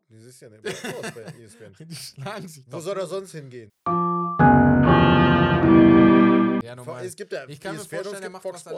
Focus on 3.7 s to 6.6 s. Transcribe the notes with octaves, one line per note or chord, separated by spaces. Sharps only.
F3 D6
F#1 D2 B3 G#4 G#5 F#6
E2 F3 C#4 G4
B2 G3 E4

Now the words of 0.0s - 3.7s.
Das ist ja nicht bei E ESPN. die schlagen sich Wo soll er sonst hingehen?